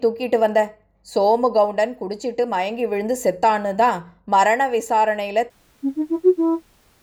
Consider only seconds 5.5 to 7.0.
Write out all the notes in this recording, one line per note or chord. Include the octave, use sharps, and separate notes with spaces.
C#4
D#4
E4
F#4
E4